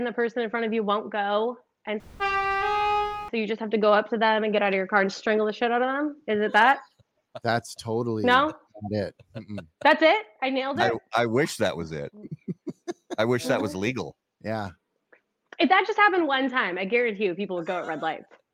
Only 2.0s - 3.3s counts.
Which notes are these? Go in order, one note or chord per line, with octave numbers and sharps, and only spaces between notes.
G4
G#4